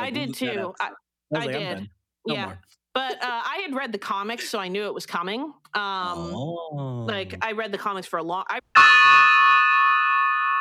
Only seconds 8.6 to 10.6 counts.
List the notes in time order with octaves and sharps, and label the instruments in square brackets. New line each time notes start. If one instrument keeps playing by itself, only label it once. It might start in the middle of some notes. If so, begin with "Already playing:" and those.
[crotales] C#6 D#6 E6 F#6 A6 E7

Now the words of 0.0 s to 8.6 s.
I did too. I, I like, did. No yeah. more. But uh, I had read the comics, so I knew it was coming. Um, oh. Like I read the comics for a long. I